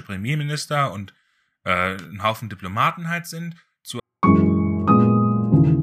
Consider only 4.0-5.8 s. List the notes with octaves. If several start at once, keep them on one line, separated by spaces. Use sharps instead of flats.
F#2 E3 G#3 C#6
A#2 G#3 B3 D#6
D#2 C#3 E3